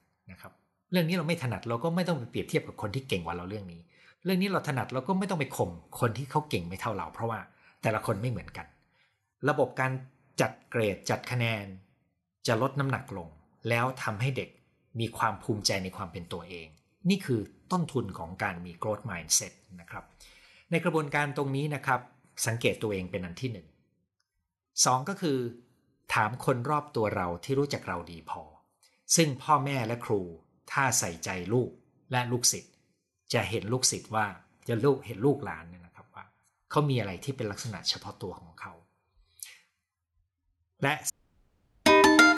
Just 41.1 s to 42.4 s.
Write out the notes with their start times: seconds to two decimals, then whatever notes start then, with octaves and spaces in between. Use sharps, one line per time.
41.86 D#4 G4 B5
42.04 D#4 A5
42.19 F5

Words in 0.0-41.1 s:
นะครับเรื่องนี้เราไม่ถนัดเราก็ไม่ต้องไปเปรียบเทียบกับคนที่เก่งกว่าเราเรื่องนี้เรื่องนี้เราถนัดเราก็ไม่ต้องไปข่มคนที่เขาเก่งไม่เท่าเรา เพราะว่าแต่ละคนไม่เหมือนกันระบบการจัดเกรดจัดคะแนนจะลดน้ำหนักลงแล้วทำให้เด็กมีความภูมิใจในความเป็นตัวเองนี่คือ ต้นทุนของการมี growth mindset นะครับ ในกระบวนการตรงนี้นะครับสังเกตตัวเองเป็นอันที่หนึ่งสองก็คือถามคนรอบตัวเราที่รู้จักเราดีพอซึ่งพ่อแม่และครูถ้าใส่ใจลูกและลูกศิษย์จะเห็นลูกศิษย์ว่าจะลูกเห็นลูกหลานเนี่ยนะครับว่าเขามีอะไรที่เป็นลักษณะเฉพาะตัวของเขาและ